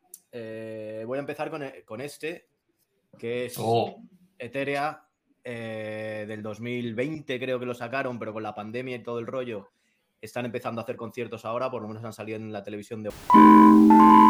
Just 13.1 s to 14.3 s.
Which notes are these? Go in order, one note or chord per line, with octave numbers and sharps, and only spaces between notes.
B5
A3 C4 D#4 G4 C6
A5
C6
B5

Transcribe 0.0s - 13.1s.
Eh, voy a empezar con, este, que es oh. Eh, del 2020 creo que lo sacaron, pero con la pandemia y todo el rollo están empezando a hacer conciertos ahora, por lo menos han salido en la televisión de